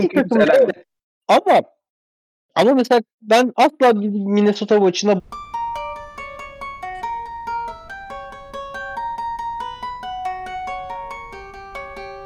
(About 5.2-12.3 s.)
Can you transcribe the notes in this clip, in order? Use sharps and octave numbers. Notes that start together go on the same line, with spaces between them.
D6
A#5
D5
D5
C#5
C#5
C#6
F#4
A#4
A#5
A#4
E5
G5
C#5
C#5
C#5
G5
A#5
A#5
A#5
B4
B5
F#5
F#4
F#5
C#5
A#4
C#6
G4
G4
C#5
G4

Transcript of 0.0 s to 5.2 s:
Clippers takım, evet. ama ama mesela ben asla bir Minnesota maçına